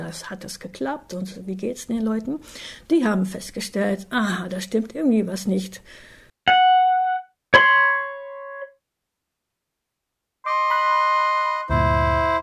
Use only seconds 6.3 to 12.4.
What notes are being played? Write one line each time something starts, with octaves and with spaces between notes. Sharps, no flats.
F#5
C#5 B5 C6
D#5 C6 D6
B5 F#6
D2 G2 A#2 E4 C5